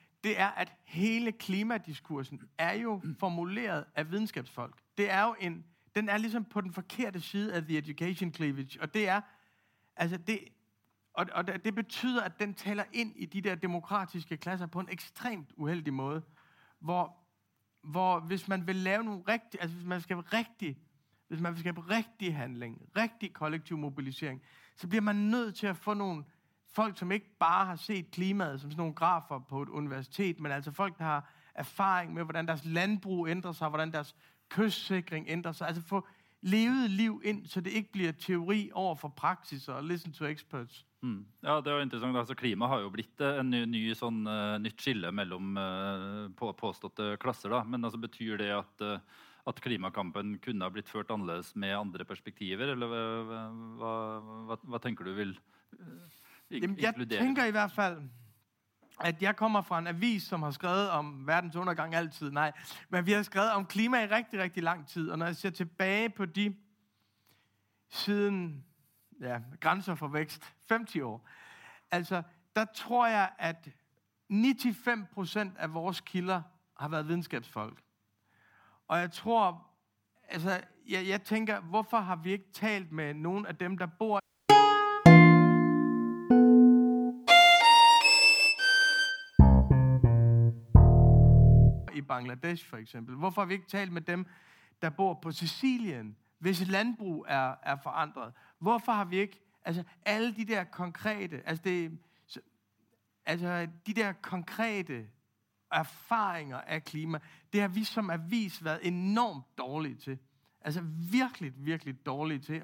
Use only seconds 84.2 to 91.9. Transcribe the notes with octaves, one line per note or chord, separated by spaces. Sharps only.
G#4
E3 A#3 D4 F4
B3 A4 F#5
F5
A#5
E7
G6
C2
C3
A#2
D#1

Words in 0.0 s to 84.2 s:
det er, at hele klimadiskursen er jo formuleret af videnskabsfolk. Det er jo en, den er ligesom på den forkerte side af the education cleavage, og det er, altså det, og, og det betyder, at den taler ind i de der demokratiske klasser på en ekstremt uheldig måde, hvor, hvor hvis man vil lave nogle rigtige, altså hvis man skal rigtig, hvis man vil skabe rigtig handling, rigtig kollektiv mobilisering, så bliver man nødt til at få nogle folk, som ikke bare har set klimaet som sådan nogle grafer på et universitet, men altså folk, der har erfaring med, hvordan deres landbrug ændrer sig, hvordan deres kystsikring ændrer sig. Altså få levet liv ind, så det ikke bliver teori over for praksis og listen to experts. Mm. Ja, det er jo interessant. Altså, klima har jo blitt eh, en ny, ny sånn, uh, nytt skille mellom uh, på, påståtte klasser. Da. Men altså, betyr det at, uh, at klimakampen kunne ha blitt ført annerledes med andre perspektiver? Eller hva, hva, hva, hva tenker du vil Jamen, jeg tænker i hvert fald, at jeg kommer fra en avis, som har skrevet om verdens undergang altid. Nej, men vi har skrevet om klima i rigtig, rigtig lang tid. Og når jeg ser tilbage på de siden ja, grænser for vækst, 50 år, altså, der tror jeg, at 95 procent af vores kilder har været videnskabsfolk. Og jeg tror, altså, jeg, jeg tænker, hvorfor har vi ikke talt med nogen af dem, der bor